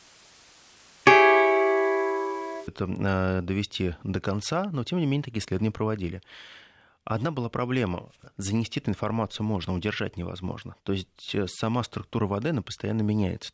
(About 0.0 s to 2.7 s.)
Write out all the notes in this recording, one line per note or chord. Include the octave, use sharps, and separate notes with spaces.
E4 G4 G#4 C#5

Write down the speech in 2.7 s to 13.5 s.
это э, довести до конца, но тем не менее такие исследования проводили. Одна была проблема. Занести эту информацию можно, удержать невозможно. То есть э, сама структура воды, она постоянно меняется.